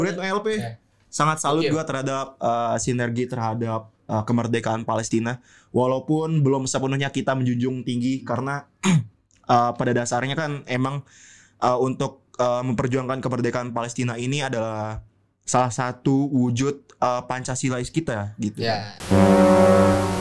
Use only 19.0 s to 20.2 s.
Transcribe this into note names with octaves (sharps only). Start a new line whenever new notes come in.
G2 F#3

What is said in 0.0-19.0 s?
Retno LP Ya. sangat salut gue terhadap uh, sinergi terhadap uh, kemerdekaan Palestina walaupun belum sepenuhnya kita menjunjung tinggi karena uh, pada dasarnya kan emang uh, untuk uh, memperjuangkan kemerdekaan Palestina ini adalah salah satu wujud uh, Pancasilais kita gitu. Ya.